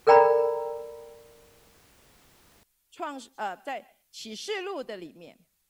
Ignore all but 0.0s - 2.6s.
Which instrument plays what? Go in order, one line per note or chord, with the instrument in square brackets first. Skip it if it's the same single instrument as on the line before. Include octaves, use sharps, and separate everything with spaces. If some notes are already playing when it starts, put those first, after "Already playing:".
[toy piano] A4 A#4 D5 G5 A#5 B5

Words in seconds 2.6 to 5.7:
创呃，在启示录的里面，